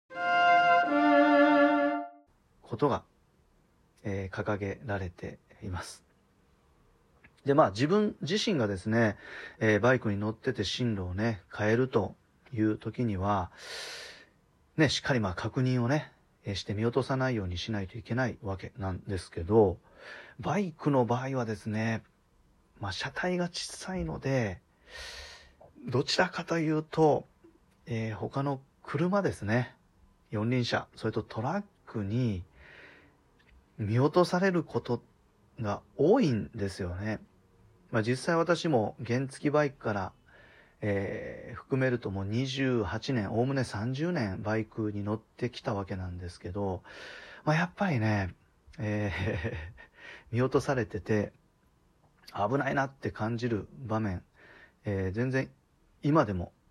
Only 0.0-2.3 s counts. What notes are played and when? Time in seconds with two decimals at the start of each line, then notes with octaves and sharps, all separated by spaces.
0.15 C5 F5
0.87 D4 F5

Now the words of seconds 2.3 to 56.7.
ことが、え掲げられています。で、まあ自分自身がですね、えバイクに乗ってて進路をね、変えるという時には、ね、しっかりまあ確認をね、えして見落とさないようにしないといけないわけなんですけど、バイクの場合はですね、まあ車体が小さいので、どちらかというと、えー他の車ですね、四輪車、それとトラックに見落とされることが多いんですよね。まあ実際私も原付バイクから、えー含めるともう28年、おおむね30年バイクに乗ってきたわけなんですけど、まあやっぱりね、えー見落とされてて危ないなって感じる場面、えー全然今でも、